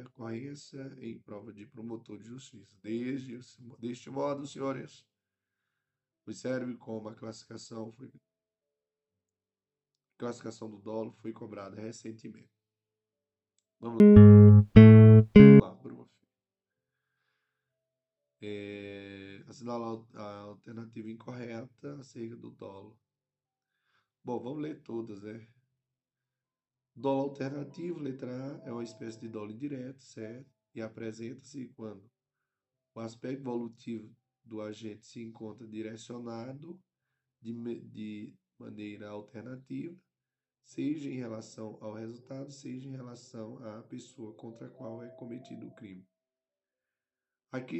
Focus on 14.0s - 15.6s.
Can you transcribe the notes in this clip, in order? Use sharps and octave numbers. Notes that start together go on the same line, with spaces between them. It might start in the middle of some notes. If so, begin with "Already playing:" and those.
Already playing: G#3
G#2
A2 A3
C#3 G#3